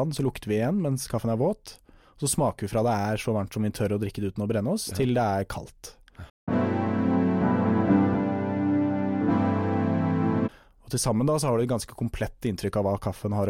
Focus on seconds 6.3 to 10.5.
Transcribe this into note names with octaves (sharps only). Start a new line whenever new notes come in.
G2 B2 F#3 A3 C4 E4
G2 B2
A2
G2 C3 G3 D4
A2
G2
A2
G2 E3 A3 C4 E4
A2
A2
B2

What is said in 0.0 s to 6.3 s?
vann, så lukter vi igjen mens kaffen er våt. Så smaker vi fra det er så varmt som vi tør å drikke det uten å brenne oss, Ja. til det er kaldt.